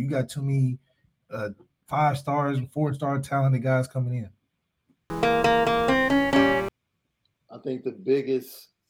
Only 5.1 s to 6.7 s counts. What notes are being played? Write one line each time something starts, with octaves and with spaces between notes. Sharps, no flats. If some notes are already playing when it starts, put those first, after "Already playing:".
Already playing: E3 G#3
A#3
A#3
A#3
C4
C#4
A#2 G3 C#4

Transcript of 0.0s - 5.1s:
You got too many uh, five stars and four star talented guys coming in.